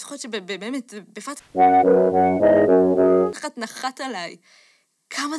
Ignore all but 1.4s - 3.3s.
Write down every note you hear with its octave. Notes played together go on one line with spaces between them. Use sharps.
F#2 F#5
F#2 B4
F#2 F#5
E2 G#2 D#5
F#2 C#4
F#2 G#4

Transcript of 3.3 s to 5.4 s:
אחת נחת עליי כמה